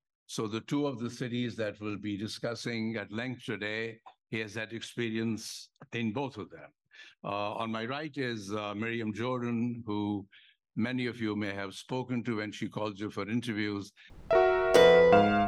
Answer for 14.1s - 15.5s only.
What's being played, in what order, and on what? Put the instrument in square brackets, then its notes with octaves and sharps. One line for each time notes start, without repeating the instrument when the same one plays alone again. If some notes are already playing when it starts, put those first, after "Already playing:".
[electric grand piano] F#4 A#4 E5
[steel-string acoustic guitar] F2 B4
[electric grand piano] G#2 F5 E7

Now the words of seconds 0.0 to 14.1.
So the two of the cities that we'll be discussing at length today, he has had experience in both of them. Uh, on my right is uh, Miriam Jordan, who many of you may have spoken to when she calls you for interviews,